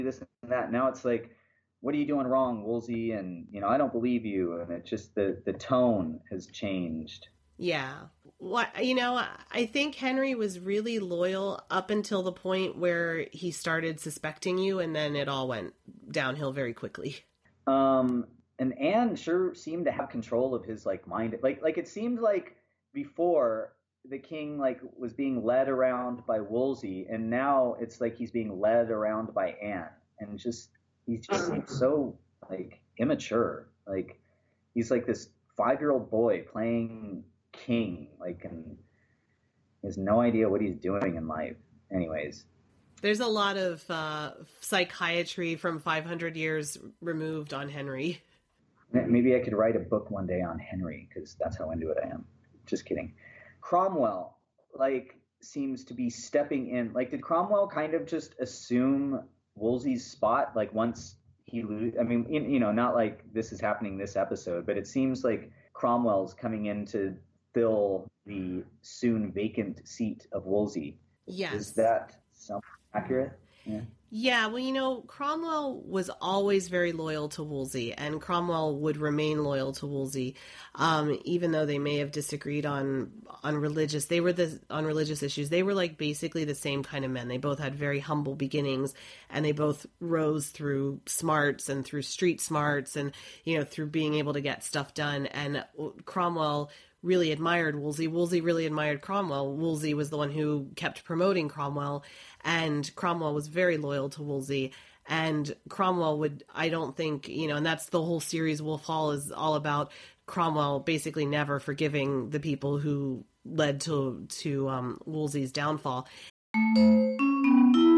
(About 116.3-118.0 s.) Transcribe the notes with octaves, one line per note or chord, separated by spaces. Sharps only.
A3
C5
C#4
B3
E4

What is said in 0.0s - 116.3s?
This and that." Now it's like, "What are you doing wrong, Wolsey?" And you know, I don't believe you. And it just the the tone has changed. Yeah. What you know, I think Henry was really loyal up until the point where he started suspecting you, and then it all went downhill very quickly. Um, and Anne sure seemed to have control of his like mind. Like like it seemed like before the king like was being led around by Wolsey, and now it's like he's being led around by Anne, and just he just seems so like immature. Like he's like this five year old boy playing king, like and He has no idea what he's doing in life. Anyways, There's a lot of uh, psychiatry from 500 years removed on Henry. maybe I could write a book one day on Henry because that's how into it I am. Just kidding. Cromwell, like, seems to be stepping in. Like, did Cromwell kind of just assume Wolsey's spot? Like, once he lose, I mean, in, you know, not like this is happening this episode, but it seems like Cromwell's coming in to fill the soon vacant seat of Wolsey. Yes. Is that accurate? Yeah. Yeah, well, you know, Cromwell was always very loyal to Wolsey, and Cromwell would remain loyal to Wolsey, um, even though they may have disagreed on on religious. They were the on religious issues. They were like basically the same kind of men. They both had very humble beginnings, and they both rose through smarts and through street smarts, and you know, through being able to get stuff done. And Cromwell really admired Wolsey. Wolsey really admired Cromwell. Wolsey was the one who kept promoting Cromwell, and Cromwell was very loyal to Wolsey. And Cromwell would, I don't think, you know, and that's the whole series. Wolf Hall is all about Cromwell basically never forgiving the people who led to to um, Wolsey's downfall.